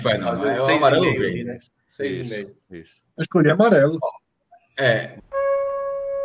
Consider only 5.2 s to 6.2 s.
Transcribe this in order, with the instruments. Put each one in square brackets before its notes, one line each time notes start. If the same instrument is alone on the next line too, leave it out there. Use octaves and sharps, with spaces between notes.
[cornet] C#5
C#5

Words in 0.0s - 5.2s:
faz, não. É o amarelo verde. Né? Seis e meio. Isso. Eu escolhi amarelo. É,